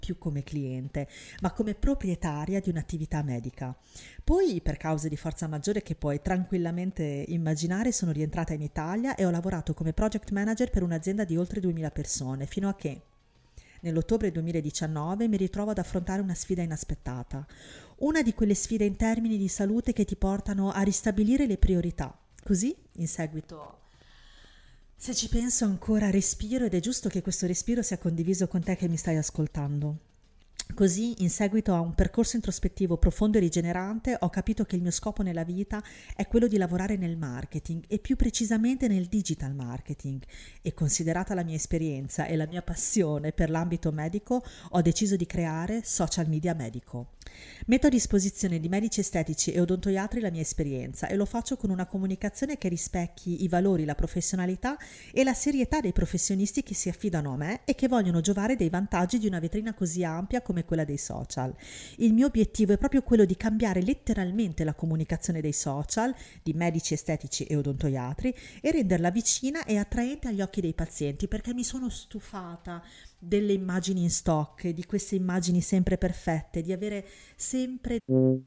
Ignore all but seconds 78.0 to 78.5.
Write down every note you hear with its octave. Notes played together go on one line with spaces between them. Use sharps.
C3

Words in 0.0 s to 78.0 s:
più come cliente, ma come proprietaria di un'attività medica. Poi, per cause di forza maggiore che puoi tranquillamente immaginare, sono rientrata in Italia e ho lavorato come project manager per un'azienda di oltre 2000 persone, fino a che nell'ottobre 2019 mi ritrovo ad affrontare una sfida inaspettata, una di quelle sfide in termini di salute che ti portano a ristabilire le priorità. Così, in seguito se ci penso ancora respiro ed è giusto che questo respiro sia condiviso con te che mi stai ascoltando. Così, in seguito a un percorso introspettivo profondo e rigenerante, ho capito che il mio scopo nella vita è quello di lavorare nel marketing e più precisamente nel digital marketing e considerata la mia esperienza e la mia passione per l'ambito medico, ho deciso di creare Social Media Medico. Metto a disposizione di medici estetici e odontoiatri la mia esperienza e lo faccio con una comunicazione che rispecchi i valori, la professionalità e la serietà dei professionisti che si affidano a me e che vogliono giovare dei vantaggi di una vetrina così ampia come quella dei social. Il mio obiettivo è proprio quello di cambiare letteralmente la comunicazione dei social, di medici estetici e odontoiatri, e renderla vicina e attraente agli occhi dei pazienti, perché mi sono stufata delle immagini in stock, di queste immagini sempre perfette, di avere sempre